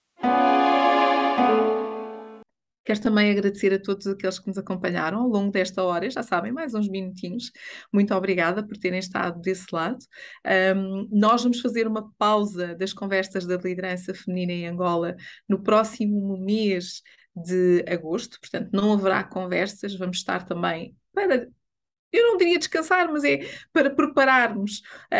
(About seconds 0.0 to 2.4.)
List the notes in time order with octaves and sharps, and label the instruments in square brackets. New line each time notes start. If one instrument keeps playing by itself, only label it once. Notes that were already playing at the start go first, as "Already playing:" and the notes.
[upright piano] B3 [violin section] C#4 F4 G#4 D5
[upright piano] B3
A3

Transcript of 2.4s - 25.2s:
Quero também agradecer a todos aqueles que nos acompanharam ao longo desta hora, já sabem, mais uns minutinhos. Muito obrigada por terem estado desse lado. Um, nós vamos fazer uma pausa das conversas da liderança feminina em Angola no próximo mês de agosto, portanto, não haverá conversas, vamos estar também para eu não diria descansar, mas é para prepararmos